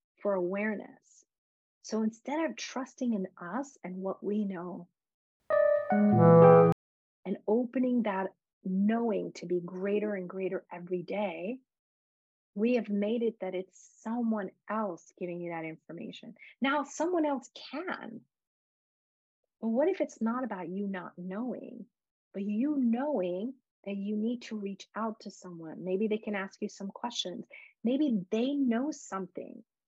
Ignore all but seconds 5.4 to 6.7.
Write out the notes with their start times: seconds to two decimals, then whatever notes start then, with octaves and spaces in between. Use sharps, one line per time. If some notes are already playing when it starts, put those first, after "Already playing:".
5.50 D5 D#5
5.90 G#3 F#5
6.13 A#2 E3
6.42 G#4 G5